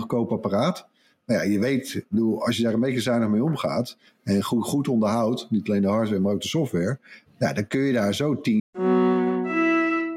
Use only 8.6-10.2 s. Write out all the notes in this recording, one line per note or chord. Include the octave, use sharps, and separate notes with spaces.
F#3 B3
E4 E5